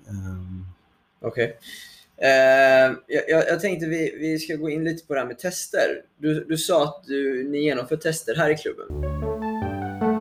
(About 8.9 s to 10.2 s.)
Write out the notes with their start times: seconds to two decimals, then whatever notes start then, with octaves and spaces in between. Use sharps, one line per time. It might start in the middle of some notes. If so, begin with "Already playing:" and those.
Already playing: D2
9.03 C#5
9.22 A3
9.42 A5
9.62 G2 G5
9.82 F#5
10.01 A3 F#5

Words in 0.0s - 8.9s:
Um. Okej. Okay. Uh, jag, jag, tänkte vi, vi ska gå in lite på det här med tester. Du, du sa att du, ni genomför tester här i klubben.